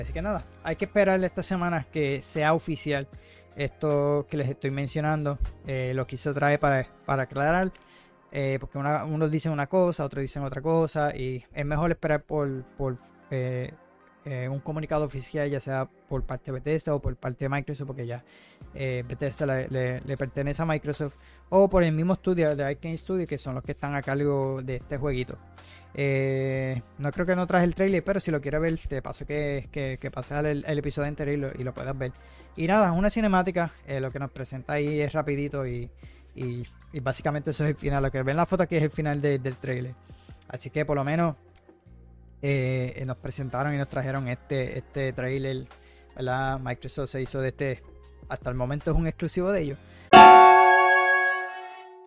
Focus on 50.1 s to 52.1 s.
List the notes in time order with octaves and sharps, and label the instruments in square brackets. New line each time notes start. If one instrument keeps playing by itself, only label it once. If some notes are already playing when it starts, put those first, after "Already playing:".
[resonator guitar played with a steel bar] F#4 [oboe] C#5 [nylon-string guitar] F5 A5